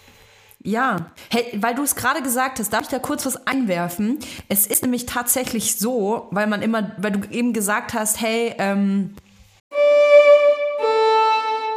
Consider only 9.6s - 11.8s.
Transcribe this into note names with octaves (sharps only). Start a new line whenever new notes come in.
D5
A4